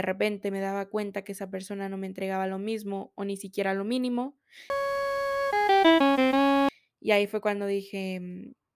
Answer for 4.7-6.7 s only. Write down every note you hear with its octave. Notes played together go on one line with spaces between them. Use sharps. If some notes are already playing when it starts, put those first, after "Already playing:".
Already playing: C#5
G#4
G4
E4
C#4
C4
C#4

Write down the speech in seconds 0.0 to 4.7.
repente me daba cuenta que esa persona no me entregaba lo mismo o ni siquiera lo mínimo,